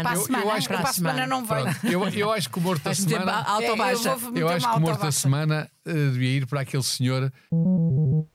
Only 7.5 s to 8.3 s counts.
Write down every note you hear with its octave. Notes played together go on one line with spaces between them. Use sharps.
E3
F#3
E3
C3
D#3
C3
D#3